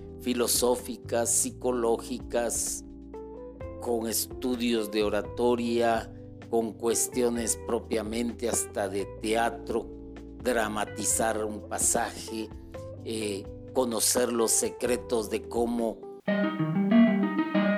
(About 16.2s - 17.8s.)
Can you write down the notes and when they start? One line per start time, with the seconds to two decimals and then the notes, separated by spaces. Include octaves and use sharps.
16.28 G3 D#5
16.43 D#4
16.59 D#3
16.75 G3
16.91 A#3 E5
17.07 G3
17.23 D#4
17.38 D#4
17.54 G3 D#5